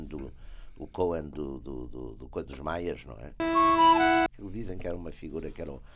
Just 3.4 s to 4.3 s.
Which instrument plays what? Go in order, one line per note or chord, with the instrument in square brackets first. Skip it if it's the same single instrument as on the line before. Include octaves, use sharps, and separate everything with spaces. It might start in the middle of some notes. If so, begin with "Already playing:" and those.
Already playing: [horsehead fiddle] E4
[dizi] C#6
B5
A5
F#5